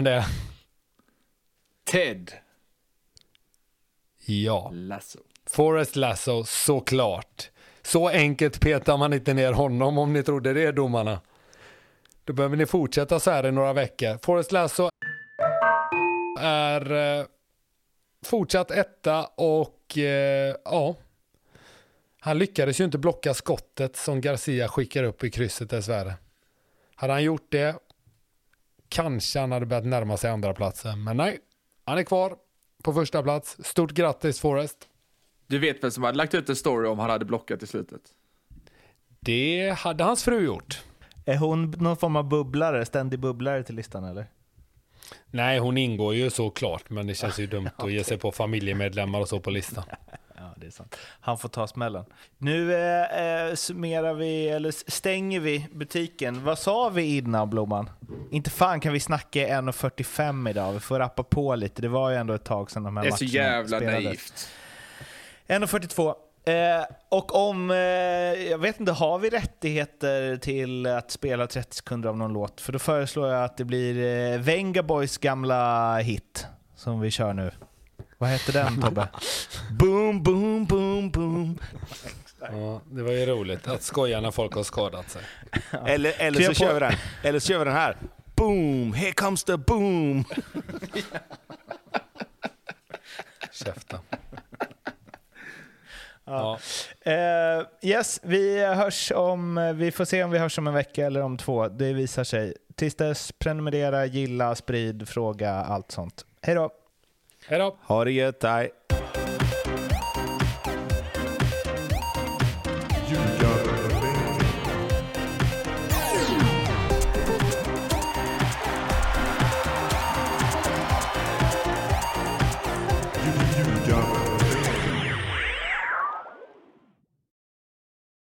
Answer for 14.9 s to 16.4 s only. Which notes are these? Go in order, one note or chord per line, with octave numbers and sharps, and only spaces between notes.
A6
D5 E5 E6
A#5 C#6 D#6 G6
F4 A5 D#7